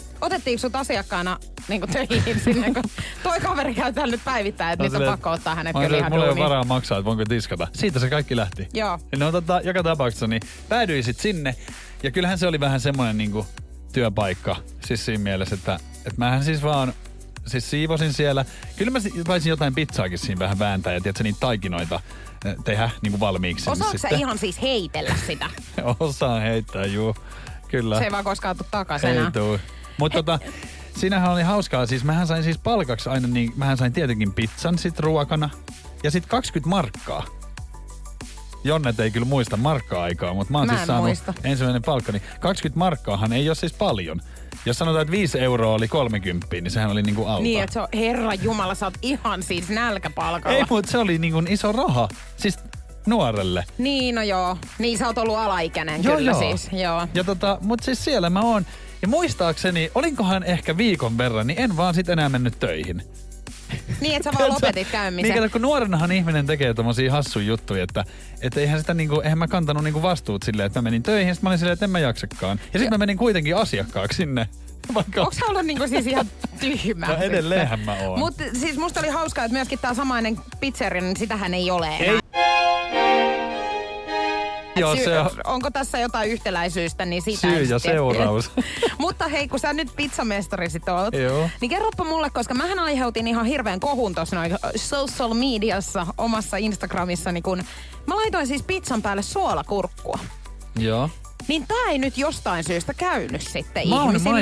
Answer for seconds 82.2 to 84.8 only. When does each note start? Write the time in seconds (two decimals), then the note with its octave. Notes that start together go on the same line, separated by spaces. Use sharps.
82.34 F4 C5 F5 G#5
82.91 A#3 D#4 G4 C5 G5
83.49 G#4 D#5 G#5
84.06 D#4 G#4 D#5 G#5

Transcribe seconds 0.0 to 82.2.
Otettiinko sut asiakkaana niin töihin sinne, kun toi kaveri käy täällä nyt päivittäin, että No nyt on pakko ottaa hänet kyllä ihan Mulla ei ole varaa maksaa, että voinko tiskata. Siitä se kaikki lähti. Joo. No tota, joka tapauksessa niin päädyin sit sinne. Ja kyllähän se oli vähän semmoinen niinku työpaikka. Siis siinä mielessä, että, että mähän siis vaan siis siivosin siellä. Kyllä mä si- taisin jotain pizzaakin siinä vähän vääntää ja tiedätkö, niitä taikinoita eh, tehdä niinku valmiiksi. sinne Osaatko sä sitten. ihan siis heitellä sitä? Osaan heittää, juu. Kyllä. Se ei vaan koskaan tule takaisin Ei tuu. Mutta tota, siinähän oli hauskaa. Siis mähän sain siis palkaksi aina niin, mähän sain tietenkin pizzan sit ruokana. Ja sit 20 markkaa. Jonnet ei kyllä muista markkaa-aikaa, mutta mä oon Mä siis saanut muista. ensimmäinen palkka. Niin 20 markkaahan ei ole siis paljon. Jos sanotaan, että 5 euroa oli 30, niin sehän oli niinku alta. Niin, että se on, herra jumala, sä oot ihan siis nälkäpalkalla. Ei, mutta se oli niinku iso raha. Siis nuorelle. Niin, no joo. Niin, sä oot ollut alaikäinen Joo, kyllä joo. siis. Joo. Ja tota, mut siis siellä mä oon. Ja muistaakseni, olinkohan ehkä viikon verran, niin en vaan sit enää mennyt töihin. Niin, että sä vaan lopetit käymisen. Niin, kato, kun nuorenahan ihminen tekee tommosia hassuja juttuja, että, että eihän sitä niinku, eihän mä kantanut niinku vastuut silleen, että mä menin töihin, sit mä olin silleen, että en mä jaksakaan. Ja sitten mä menin kuitenkin asiakkaaksi sinne. Onko sä ollut niinku siis ihan tyhmä? No edelleenhän mä oon. Mutta siis musta oli hauskaa, että myöskin tämä samainen pizzeria, niin sitähän ei ole enää.